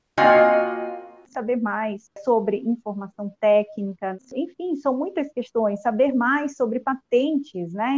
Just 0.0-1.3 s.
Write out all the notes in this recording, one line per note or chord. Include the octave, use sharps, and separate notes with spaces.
A#3 C4 F4 F#4 D#5 G#5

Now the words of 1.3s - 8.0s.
Saber mais sobre informação técnica, enfim, são muitas questões. Saber mais sobre patentes, né?